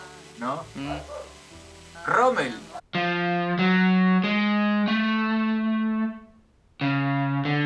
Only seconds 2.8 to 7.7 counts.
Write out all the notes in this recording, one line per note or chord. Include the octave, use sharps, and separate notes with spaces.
F3
F#3
G#3
A3
C#3
D3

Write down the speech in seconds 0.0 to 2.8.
¿no? Mm. Rommel